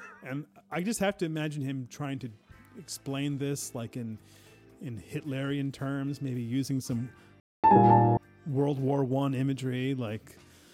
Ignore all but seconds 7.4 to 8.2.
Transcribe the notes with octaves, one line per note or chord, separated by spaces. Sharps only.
A5
A#2 G3 G#5
A5